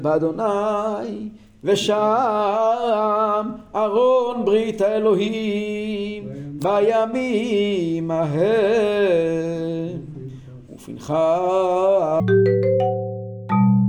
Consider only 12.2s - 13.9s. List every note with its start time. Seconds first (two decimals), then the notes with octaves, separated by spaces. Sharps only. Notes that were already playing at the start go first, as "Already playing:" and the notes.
Already playing: A2 F#3
12.28 G4
12.46 B4
12.63 C5
12.80 F#5
13.49 B2 G3 A5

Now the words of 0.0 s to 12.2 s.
באדוני, ושם ארון ברית האלוהים בימים ההם. ופנחס